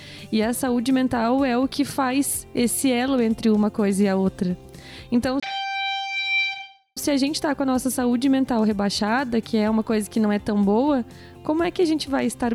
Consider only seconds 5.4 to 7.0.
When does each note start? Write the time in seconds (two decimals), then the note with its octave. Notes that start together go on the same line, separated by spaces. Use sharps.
5.43 G5